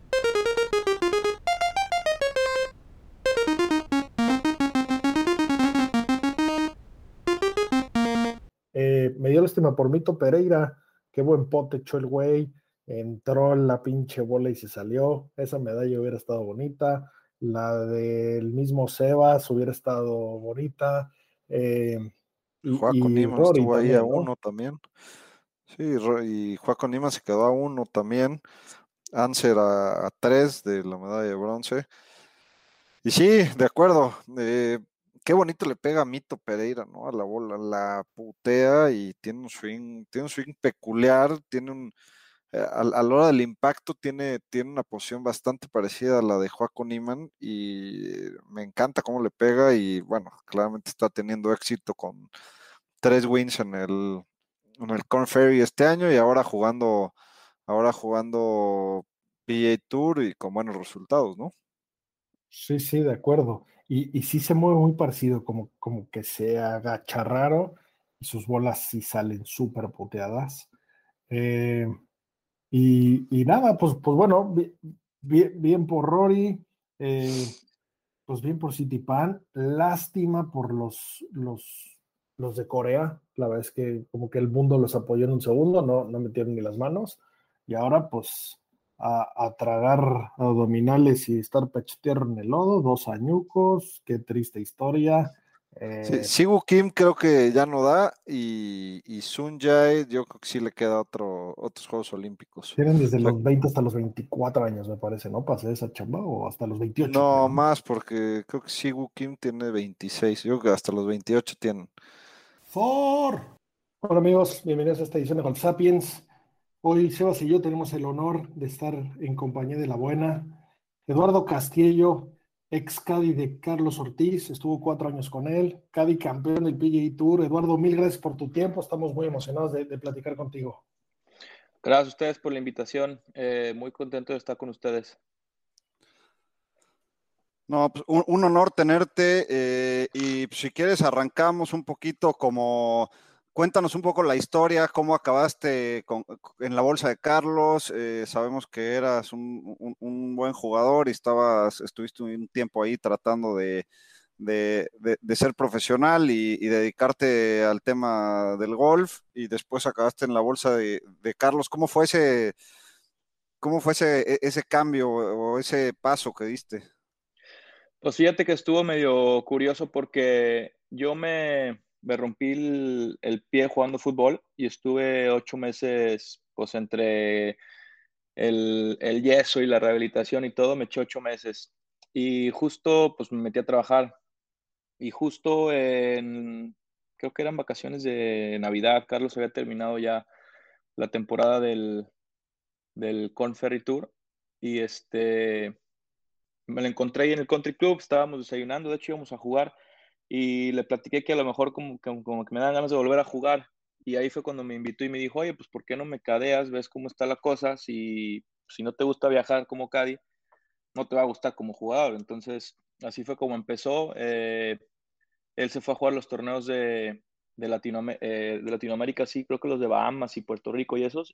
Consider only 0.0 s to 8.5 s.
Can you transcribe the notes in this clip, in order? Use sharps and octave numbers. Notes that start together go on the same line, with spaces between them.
C5
A#4
G#4
A#4
A#4
G#4
G4
F4
G#4
G#4
F5
F5
G5
F5
D#5
C#5
C5
C5
A#4
D#4
F4
D#4
C#4
A#3
C4
D#4
C#4
C4
C4
C#4
D#4
F4
D#4
C#4
C4
C#4
C#4
C4
A#3
C4
C#4
D#4
F4
G4
G#4
C4
A#3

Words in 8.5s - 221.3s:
Eh, me dio lástima por Mito Pereira, qué buen pote echó el güey, entró en la pinche bola y se salió. Esa medalla hubiera estado bonita. La del mismo Sebas hubiera estado bonita. Eh, Joaco Rory estuvo ahí a ¿no? uno también. Sí, y Joaco Niman se quedó a uno también. Anser a, tres de la medalla de bronce. Y sí, de acuerdo. eh, qué bonito le pega a Mito Pereira, ¿no? A la bola, la putea y tiene un swing, tiene un swing peculiar, tiene un, eh, a, a la hora del impacto tiene, tiene una posición bastante parecida a la de Joaco Niman y me encanta cómo le pega y bueno, claramente está teniendo éxito con tres wins en el, en el Corn Ferry este año y ahora jugando, ahora jugando PA Tour y con buenos resultados, ¿no? Sí, sí, de acuerdo. Y, y sí se mueve muy parecido, como, como que se agacha raro y sus bolas sí salen súper puteadas. Eh, y, y nada, pues, pues bueno, bi- bi- bien, por Rory, eh, pues bien por City Pan. Lástima por los, los, los de Corea. La verdad es que como que el mundo los apoyó en un segundo, no, no metieron ni las manos. Y ahora pues a, a tragar abdominales y estar pechoteando en el lodo, dos añucos, qué triste historia. Eh, Sí, Kim creo que ya no da y, y Sun Jae yo creo que sí le queda otro, otros Juegos Olímpicos. Tienen desde los 20 hasta los 24 años, me parece, ¿no? Pasé esa chamba o hasta los 28. No, creo. más porque creo que Sigu Kim tiene 26, yo creo que hasta los 28 tienen. ¡For! Hola amigos, bienvenidos a esta edición de Golf Sapiens. Hoy Sebas y yo tenemos el honor de estar en compañía de la buena. Eduardo Castillo, ex Caddy de Carlos Ortiz, estuvo cuatro años con él, Caddy campeón del PGA Tour. Eduardo, mil gracias por tu tiempo, estamos muy emocionados de, de platicar contigo. Gracias a ustedes por la invitación. Eh, muy contento de estar con ustedes. No, pues un, honor tenerte eh, y pues, si quieres arrancamos un poquito como, cuéntanos un poco la historia, cómo acabaste en la bolsa de Carlos, eh, sabemos que eras un, un- buen jugador y estabas, estuviste un tiempo ahí tratando de, de- de- de ser profesional y, y dedicarte al tema del golf y después acabaste en la bolsa de, de Carlos, ¿cómo fue ese, cómo fue ese, e- ese cambio o ese paso que diste? Pues fíjate que estuvo medio curioso porque yo me, me rompí el, el pie jugando fútbol y estuve ocho meses, pues entre el, el yeso y la rehabilitación y todo, me eché ocho meses. Y justo, pues me metí a trabajar. Y justo en, creo que eran vacaciones de Navidad, Carlos había terminado ya la temporada del, del Corn Ferry Tour. Y este, me lo encontré ahí en el country club, estábamos desayunando, de hecho íbamos a jugar y le platiqué que a lo mejor como, como que me dan ganas de volver a jugar y ahí fue cuando me invitó y me dijo, oye, pues ¿por qué no me cadeas? ¿Ves cómo está la cosa? Si, si no te gusta viajar como Caddy, no te va a gustar como jugador. Entonces, así fue como empezó. Eh, él se fue a jugar los torneos de, de, eh, de Latinoamérica, sí, creo que los de Bahamas y Puerto Rico y esos.